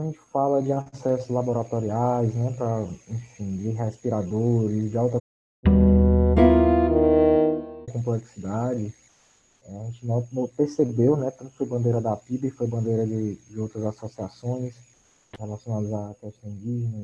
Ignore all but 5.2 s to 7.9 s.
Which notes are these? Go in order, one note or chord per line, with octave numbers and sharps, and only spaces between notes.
D#2 B2 G3
A#3 B3 E4 F4
D#3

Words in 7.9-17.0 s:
complexidade, a gente não, percebeu, né, tanto foi bandeira da PIB, foi bandeira de, de outras associações relacionadas à questão indígena,